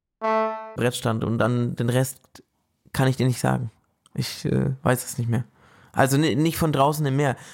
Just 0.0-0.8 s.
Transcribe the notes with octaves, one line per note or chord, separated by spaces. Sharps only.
A3